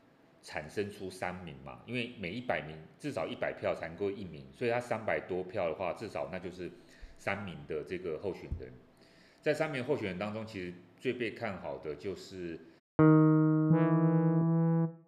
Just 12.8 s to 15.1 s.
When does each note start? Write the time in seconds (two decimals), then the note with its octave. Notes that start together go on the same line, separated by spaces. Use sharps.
12.99 D#3
13.70 E3